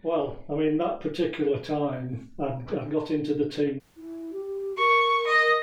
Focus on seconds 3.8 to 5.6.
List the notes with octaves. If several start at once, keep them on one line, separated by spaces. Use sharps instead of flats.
E4
G4
A#4 C#6
D#5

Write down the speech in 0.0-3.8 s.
Well, I mean, that particular time, I, I got into the team.